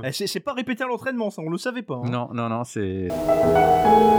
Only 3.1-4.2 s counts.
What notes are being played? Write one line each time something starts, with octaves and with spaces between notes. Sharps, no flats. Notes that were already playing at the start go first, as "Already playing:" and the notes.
Already playing: E2 D#3 D#4 E5
E5
E2
F#5
A3 G#5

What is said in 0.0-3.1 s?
Eh, c'est c'est pas répété à l'entraînement ça, on le savait pas. hein. Non, non, non, c'est.